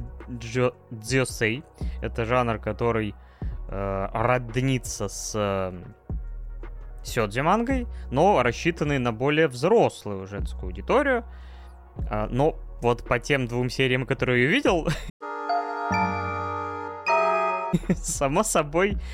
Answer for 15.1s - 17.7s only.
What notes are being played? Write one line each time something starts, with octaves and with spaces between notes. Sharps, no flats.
D4 G#4 A#4
F5
F#2 A5 D7
F#3 G4 G#4 E5 A#5 D#7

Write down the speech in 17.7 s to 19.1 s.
само собой,